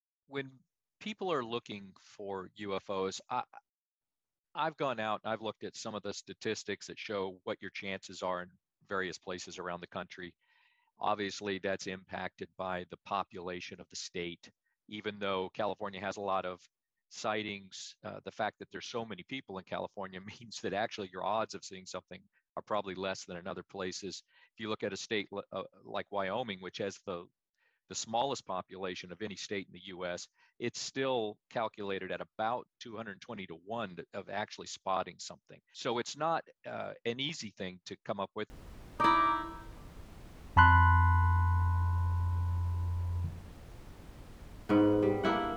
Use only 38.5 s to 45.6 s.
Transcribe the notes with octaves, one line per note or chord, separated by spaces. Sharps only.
D#4 E4 A#5 D6
F2 A5 B5 C6 F#6
G#2 B3
G3
A#3 D4 E4 F#5